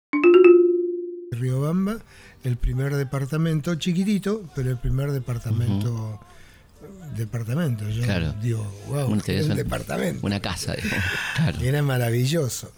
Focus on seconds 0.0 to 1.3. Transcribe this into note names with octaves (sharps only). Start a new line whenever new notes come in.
D4
F4
F#4
F4